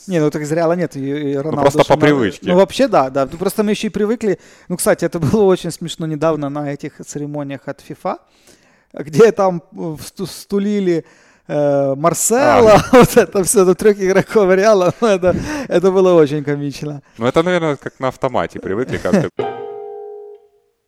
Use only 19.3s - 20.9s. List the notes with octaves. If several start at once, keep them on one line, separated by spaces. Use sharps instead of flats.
G#4 A#4 B4 E5 F5 G5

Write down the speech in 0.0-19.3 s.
Не, ну так из Реала нет. Ну, просто по привычке. Ну, вообще, да, да. Просто мы еще и привыкли. Ну, кстати, это было очень смешно недавно на этих церемониях от FIFA, где там стулили э, Марсела, а. вот это все, до трех игроков Реала, ну, это, это было очень комично. Ну, это, наверное, как на автомате, привыкли каждый